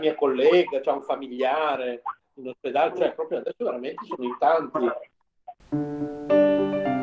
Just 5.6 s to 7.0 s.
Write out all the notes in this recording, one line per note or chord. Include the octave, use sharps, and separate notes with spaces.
D3
D3
G3 D4 D5
G3
D5
C3 F5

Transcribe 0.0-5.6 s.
mia collega, c'è un familiare in ospedale, cioè proprio adesso veramente sono in tanti.